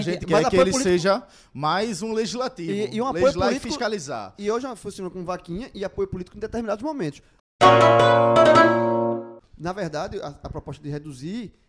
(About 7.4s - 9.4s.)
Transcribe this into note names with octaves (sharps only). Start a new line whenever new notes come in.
A#2 A#3 C#4 F#4
E4
B4
E4
D#4
E4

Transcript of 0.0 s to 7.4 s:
gente Mas quer que ele político- seja mais um legislativo. E- e um apoio legislar político- e fiscalizar. E hoje funciona com vaquinha e apoio político em determinados momentos.